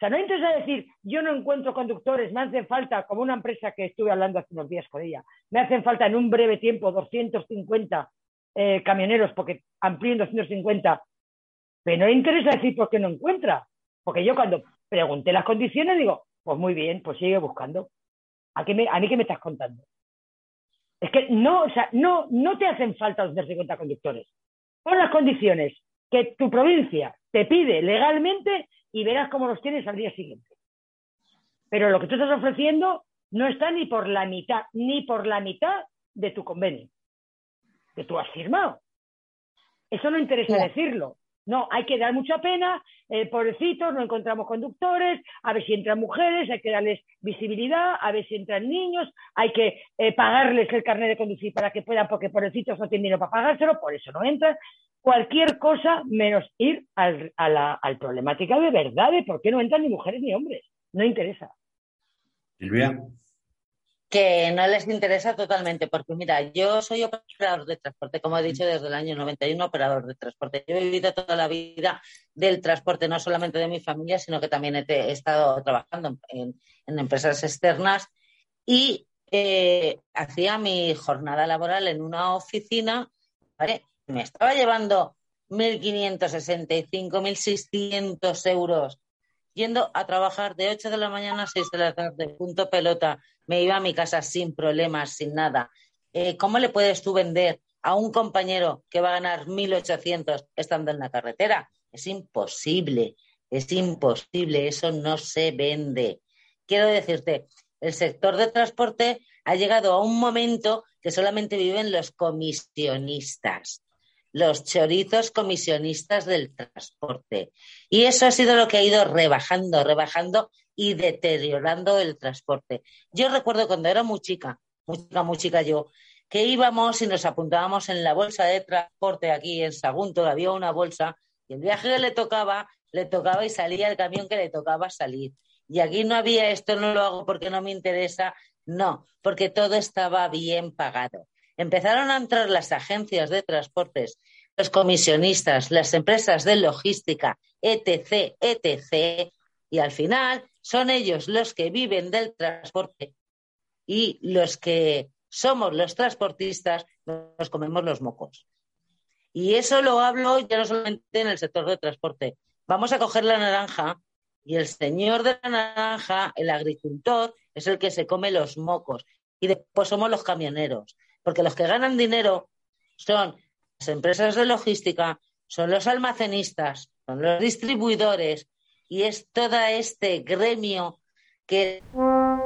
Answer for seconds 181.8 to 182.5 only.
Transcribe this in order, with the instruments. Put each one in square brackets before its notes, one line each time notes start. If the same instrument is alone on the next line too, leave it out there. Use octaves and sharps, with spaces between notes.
[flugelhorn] C4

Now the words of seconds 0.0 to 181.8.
sea, no interesa decir, yo no encuentro conductores, me hacen falta, como una empresa que estuve hablando hace unos días con ella, me hacen falta en un breve tiempo 250 eh, camioneros porque amplíen 250, pero no le interesa decir por qué no encuentra. Porque yo cuando pregunté las condiciones digo, pues muy bien, pues sigue buscando. ¿A, qué me, a mí qué me estás contando? Es que no, o sea, no, no te hacen falta los 250 conductores. Pon las condiciones que tu provincia te pide legalmente y verás cómo los tienes al día siguiente. Pero lo que tú estás ofreciendo no está ni por la mitad, ni por la mitad de tu convenio que tú has firmado. Eso no interesa decirlo. No, hay que dar mucha pena, eh, pobrecitos, no encontramos conductores, a ver si entran mujeres, hay que darles visibilidad, a ver si entran niños, hay que eh, pagarles el carnet de conducir para que puedan, porque pobrecitos no tienen dinero para pagárselo, por eso no entran. Cualquier cosa menos ir al, a la al problemática de verdad de por qué no entran ni mujeres ni hombres. No interesa. Silvia que no les interesa totalmente, porque mira, yo soy operador de transporte, como he dicho, desde el año 91 operador de transporte. Yo he vivido toda la vida del transporte, no solamente de mi familia, sino que también he, estado trabajando en, empresas externas y eh, hacía mi jornada laboral en una oficina, ¿vale? Me estaba llevando 1.565, 1.600 euros yendo a trabajar de 8 de la mañana a 6 de la tarde, punto pelota, me iba a mi casa sin problemas, sin nada. Eh, ¿Cómo le puedes tú vender a un compañero que va a ganar 1.800 estando en la carretera? Es imposible, es imposible, eso no se vende. Quiero decirte, el sector de transporte ha llegado a un momento que solamente viven los comisionistas los chorizos comisionistas del transporte. Y eso ha sido lo que ha ido rebajando, rebajando y deteriorando el transporte. Yo recuerdo cuando era muy chica, muy chica, muy chica yo, que íbamos y nos apuntábamos en la bolsa de transporte aquí en Sagunto, había una bolsa, y el viaje que le tocaba, le tocaba y salía el camión que le tocaba salir. Y aquí no había esto, no lo hago porque no me interesa, no, porque todo estaba bien pagado empezaron a entrar las agencias de transportes, los comisionistas, las empresas de logística, etc., etc., y al final son ellos los que viven del transporte y los que somos los transportistas nos comemos los mocos. Y eso lo hablo ya no solamente en el sector de transporte. Vamos a coger la naranja y el señor de la naranja, el agricultor, es el que se come los mocos. Y después somos los camioneros porque los que ganan dinero son las empresas de logística, son los almacenistas, son los distribuidores y es todo este gremio que